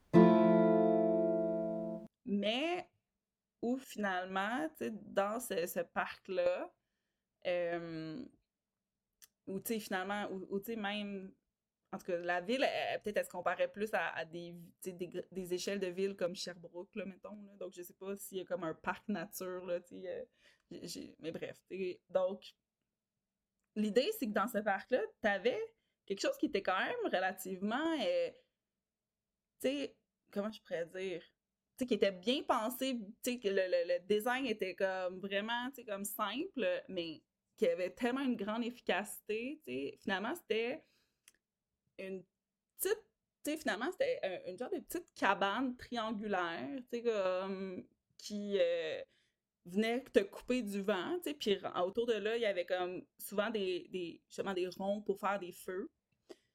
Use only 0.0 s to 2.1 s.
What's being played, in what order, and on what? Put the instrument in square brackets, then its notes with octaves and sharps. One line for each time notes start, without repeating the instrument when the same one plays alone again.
[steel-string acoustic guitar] F3 A3 E4 F4